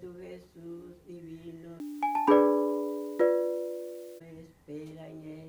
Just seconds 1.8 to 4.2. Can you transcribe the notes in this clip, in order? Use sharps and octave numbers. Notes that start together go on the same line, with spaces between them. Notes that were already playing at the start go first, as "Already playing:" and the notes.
Already playing: D4
G#5
A5
D4 G#4 B4 D5 B5
F4 B4 D5